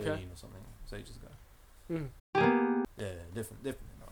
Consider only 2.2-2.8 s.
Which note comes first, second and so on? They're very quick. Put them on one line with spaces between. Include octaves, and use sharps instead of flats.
G4 G#4 A#3 B3